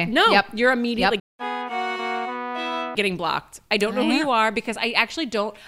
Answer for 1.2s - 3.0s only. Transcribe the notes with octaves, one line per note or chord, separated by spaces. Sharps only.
B3 G#4 G#5
A#3 F#4 F#5
A#3
B3
E4 E5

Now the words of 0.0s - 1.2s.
No, Yep. you're immediately Yep.